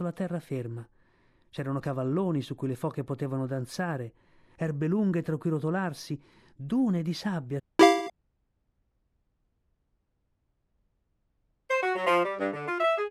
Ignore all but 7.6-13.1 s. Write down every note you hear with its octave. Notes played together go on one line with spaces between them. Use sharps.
E4 G4 F5
C5
F#4
F#3
F3
G3
G2
D3
F4
E5
G#4